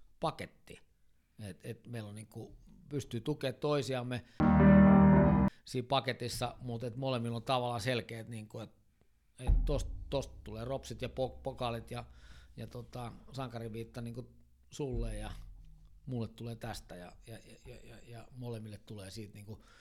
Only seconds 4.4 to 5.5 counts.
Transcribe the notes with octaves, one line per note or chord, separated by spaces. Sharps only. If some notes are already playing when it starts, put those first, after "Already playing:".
Already playing: D#2 D#3 G3
G3
D#2
C2